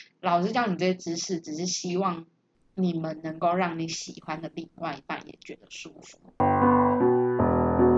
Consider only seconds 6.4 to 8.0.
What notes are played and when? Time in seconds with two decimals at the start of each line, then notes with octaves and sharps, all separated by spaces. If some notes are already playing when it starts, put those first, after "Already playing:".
Already playing: G1 G5
6.62 B3
7.00 B2
7.39 E1
7.79 B2